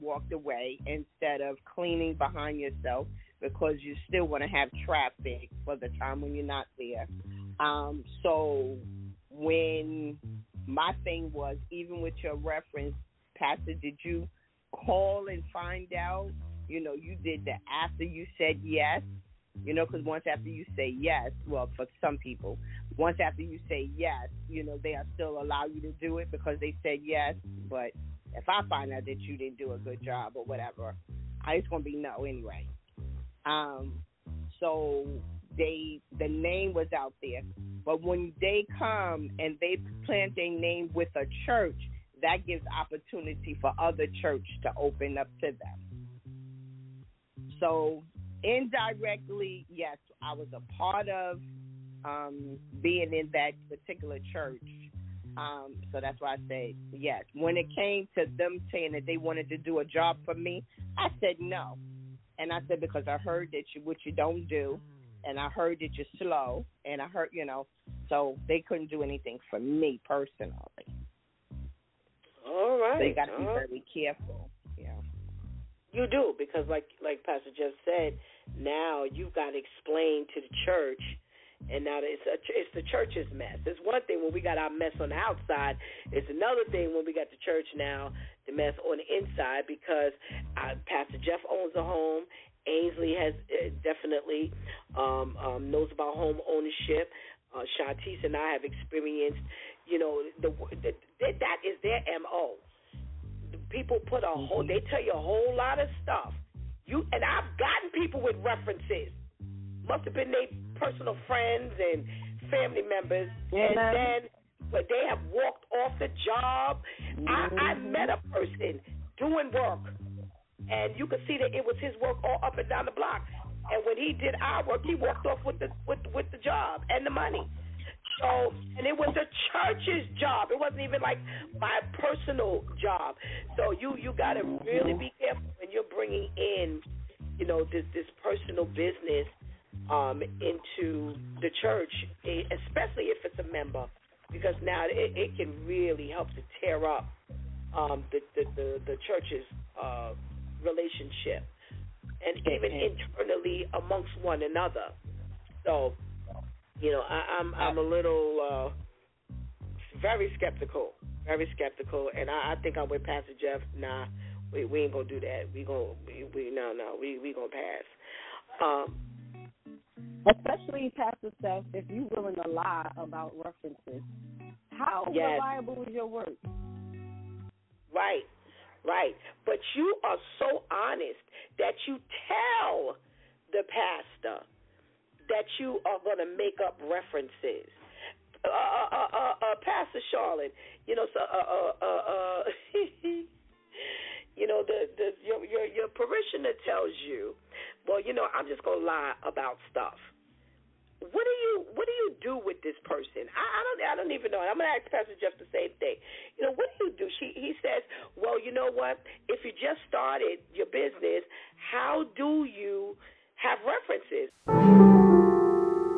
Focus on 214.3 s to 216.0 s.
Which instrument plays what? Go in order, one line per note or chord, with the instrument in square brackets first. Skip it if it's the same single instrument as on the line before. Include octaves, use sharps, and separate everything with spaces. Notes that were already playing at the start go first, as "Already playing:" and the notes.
[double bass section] C3 E3 G3 [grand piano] A4
[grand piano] G#4
G4
F#4
F4